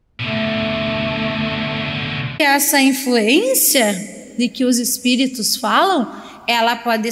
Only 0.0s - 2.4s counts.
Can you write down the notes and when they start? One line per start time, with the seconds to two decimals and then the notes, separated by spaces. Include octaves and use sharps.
0.20 B2 D3 A3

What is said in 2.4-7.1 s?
essa influência de que os espíritos falam, ela pode